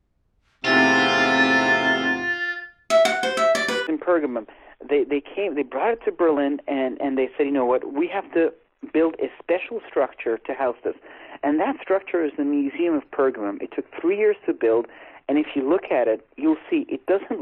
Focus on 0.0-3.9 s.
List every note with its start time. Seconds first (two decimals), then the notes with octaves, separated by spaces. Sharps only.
0.65 E2 A2 C3 C4 D#4 F4 F#5 A6
2.90 E5
3.05 F#5
3.23 C5
3.37 E5
3.55 D5
3.68 B4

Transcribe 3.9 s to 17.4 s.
in Pergamum. They they came they brought it to Berlin and and they said, you know what, we have to build a special structure to house this. And that structure is the Museum of Pergamum. It took three years to build, and if you look at it, you'll see it doesn't